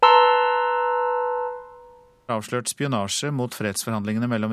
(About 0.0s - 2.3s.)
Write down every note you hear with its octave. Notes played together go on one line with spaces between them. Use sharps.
B4 A5 A#5 C6 E6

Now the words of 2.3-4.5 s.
avslørt spionasje mot fredsforhandlingene mellom